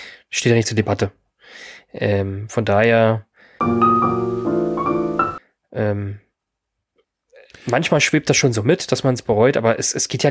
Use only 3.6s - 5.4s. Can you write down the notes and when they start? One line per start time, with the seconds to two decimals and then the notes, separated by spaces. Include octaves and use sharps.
3.61 A#2 F#3 A#3 D6
3.82 D#6
4.02 A#2 F#3 A#3 D6
4.45 E3 A3 D4 F4
4.77 C#6
4.86 E3 A3 D4 F4 D6
5.19 E6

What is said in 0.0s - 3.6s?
steht ja nicht zur Debatte. Ähm, von daher,